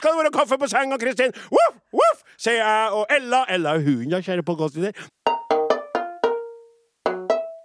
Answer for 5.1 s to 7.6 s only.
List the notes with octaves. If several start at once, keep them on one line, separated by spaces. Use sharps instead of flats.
A#5
D#3
D5
F4
A#4
F#3
E5